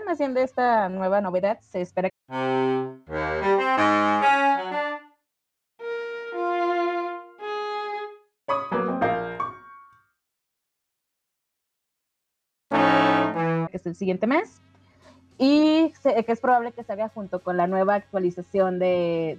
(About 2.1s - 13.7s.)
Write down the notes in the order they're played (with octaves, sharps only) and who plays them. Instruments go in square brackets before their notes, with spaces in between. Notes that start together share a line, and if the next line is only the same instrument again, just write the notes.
[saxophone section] C3
D#2
G3
C4
G#2
C#4
F#3
D4
[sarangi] A#4
F4
G#4
[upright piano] C#5 B5 C#6 D#6
F#3 A#3 B4
C4
A#1 A#4 F5 G6
C#6
[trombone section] A2 F3 A3 C#4 D#4
E3